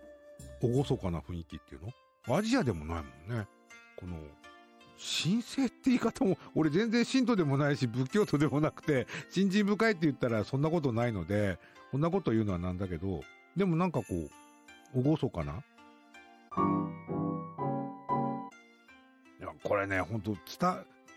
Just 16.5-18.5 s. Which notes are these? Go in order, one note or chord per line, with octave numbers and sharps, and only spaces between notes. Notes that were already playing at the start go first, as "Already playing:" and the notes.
D6
G2 E3 G3 B3 A#5 C#6
G2 E3 G3 B3
C#3 G3 A#3 C#4 G5 B5
C#3 G3 A#3 C#4 G5 B5